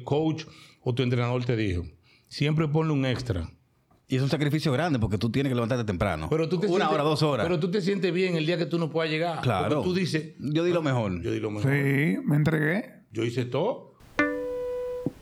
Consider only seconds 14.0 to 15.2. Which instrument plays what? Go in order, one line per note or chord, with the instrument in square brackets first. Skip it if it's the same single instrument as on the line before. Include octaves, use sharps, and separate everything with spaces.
[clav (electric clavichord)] D4 [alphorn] B4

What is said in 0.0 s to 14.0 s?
coach o tu entrenador te dijo. Siempre ponle un extra. Y es un sacrificio grande porque tú tienes que levantarte temprano. Pero tú te Una sientes- hora, dos horas. Pero tú te sientes bien el día que tú no puedas llegar. claro. Porque tú dices, Yo di lo mejor. yo di lo mejor. Sí, me entregué. Yo hice todo.